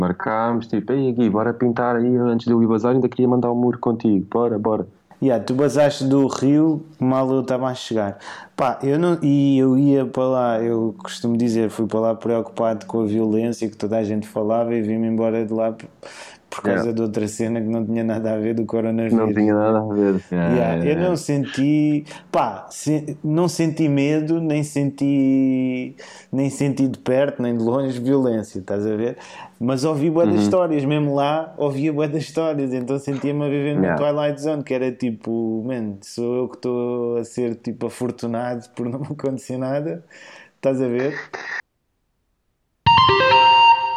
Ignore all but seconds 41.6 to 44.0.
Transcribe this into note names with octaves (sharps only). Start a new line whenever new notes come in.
A#5
C6
G4
C5
A#5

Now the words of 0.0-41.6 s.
Marcámos, tipo, ei Gui, bora pintar aí antes de eu ir bazar, ainda queria mandar um muro contigo, bora, bora. Yeah, tu basaste do Rio, mal eu estava a chegar. Pá, eu não, e eu ia para lá, eu costumo dizer, fui para lá preocupado com a violência que toda a gente falava e vim-me embora de lá por causa Yeah. de outra cena que não tinha nada a ver do coronavírus. Não tinha nada a ver. Yeah, Yeah, Eu não senti, pá, se- não senti medo, nem senti, nem senti de perto, nem de longe violência, estás a ver? Mas ouvi bué Uhum. histórias, mesmo lá ouvia bué das histórias, então sentia-me a viver no. Twilight Zone, que era tipo, man, sou eu que estou a ser tipo afortunado por não me acontecer nada, estás a ver?